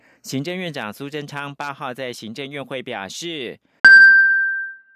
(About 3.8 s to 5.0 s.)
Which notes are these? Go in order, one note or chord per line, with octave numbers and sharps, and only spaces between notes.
G6